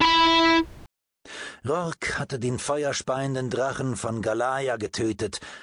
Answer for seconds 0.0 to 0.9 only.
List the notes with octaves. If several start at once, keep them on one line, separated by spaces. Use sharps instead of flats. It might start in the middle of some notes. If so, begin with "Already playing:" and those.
E4 B5